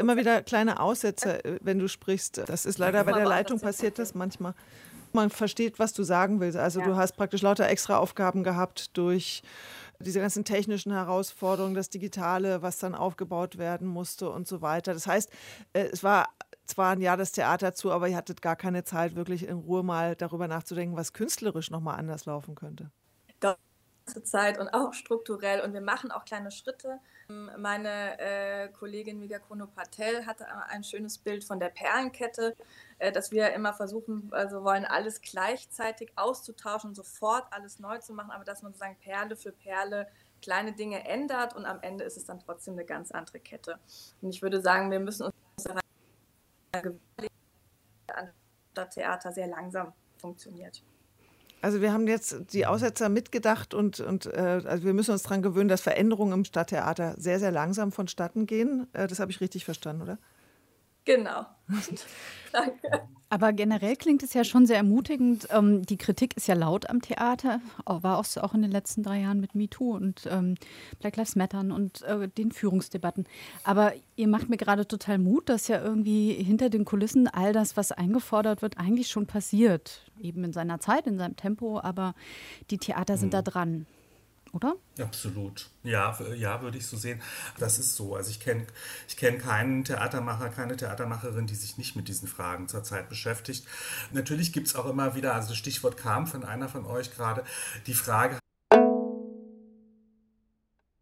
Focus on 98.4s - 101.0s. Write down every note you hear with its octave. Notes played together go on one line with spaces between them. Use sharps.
A3 B3